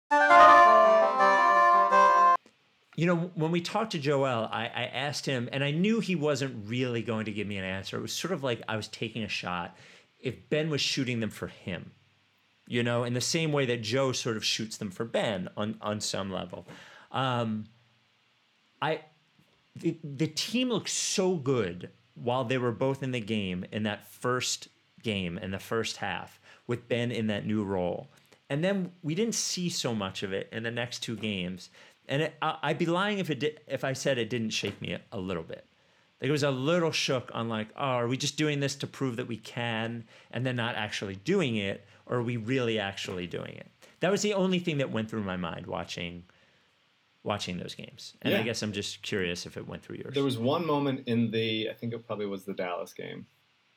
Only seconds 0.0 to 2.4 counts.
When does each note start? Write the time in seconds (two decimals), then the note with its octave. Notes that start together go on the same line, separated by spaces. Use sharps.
0.11 D4 A5
0.20 G5
0.30 F4 F5
0.39 D#5
0.47 F4 D5
0.65 A3
0.83 G3
1.01 C4
1.19 G3 D5
1.38 F4
1.55 F4
1.73 G3
1.91 G3 C5
2.09 F4